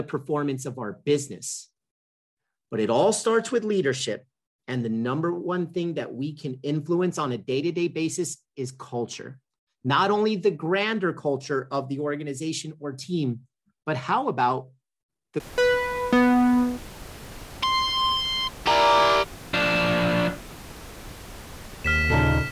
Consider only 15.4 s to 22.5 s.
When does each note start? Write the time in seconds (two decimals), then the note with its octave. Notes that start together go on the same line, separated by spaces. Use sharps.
15.58 B4
16.13 B3
17.63 C6
18.67 E4 G4 A#4 D5 G#5 A#5
19.54 F3 D4
21.84 D#2 F6 B6 E7
22.10 D2 A#2 C#3 D#4 A4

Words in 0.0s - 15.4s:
the performance of our business. But it all starts with leadership. And the number one thing that we can influence on a day to day basis is culture. Not only the grander culture of the organization or team, but how about the